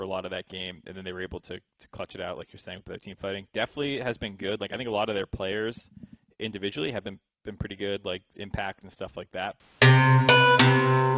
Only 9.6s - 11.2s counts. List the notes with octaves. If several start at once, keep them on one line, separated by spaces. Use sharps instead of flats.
C3
B4
C3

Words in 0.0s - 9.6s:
a lot of that game, and then they were able to to clutch it out, like you're saying, with their team fighting. Definitely has been good. Like I think a lot of their players individually have been been pretty good, like impact and stuff like that.